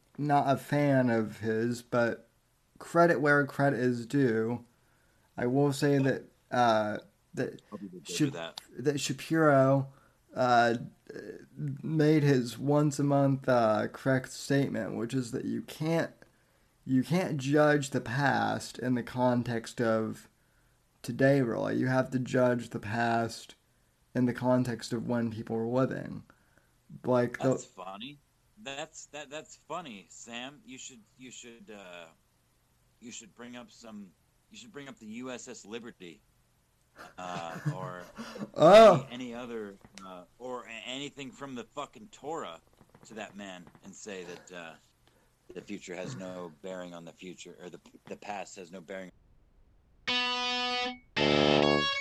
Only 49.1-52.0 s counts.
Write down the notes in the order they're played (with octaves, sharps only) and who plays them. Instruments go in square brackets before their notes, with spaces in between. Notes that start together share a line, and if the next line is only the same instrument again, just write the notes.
[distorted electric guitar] B3
[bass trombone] D2 [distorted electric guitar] G#3 A4
[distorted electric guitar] C#5